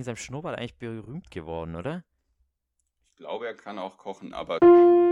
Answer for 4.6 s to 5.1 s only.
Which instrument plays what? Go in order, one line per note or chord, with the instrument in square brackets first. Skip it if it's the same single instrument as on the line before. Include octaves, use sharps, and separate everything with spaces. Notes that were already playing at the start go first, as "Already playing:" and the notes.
[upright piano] F4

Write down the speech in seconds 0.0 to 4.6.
seinem Schnurrbart eigentlich berühmt geworden, oder? Ich glaube, er kann auch kochen, aber